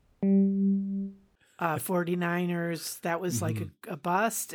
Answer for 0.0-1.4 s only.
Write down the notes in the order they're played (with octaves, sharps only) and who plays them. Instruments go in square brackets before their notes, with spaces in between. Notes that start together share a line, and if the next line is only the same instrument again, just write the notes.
[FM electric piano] G3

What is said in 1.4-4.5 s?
uh, 49ers, that was like mm-hmm. a, a, bust.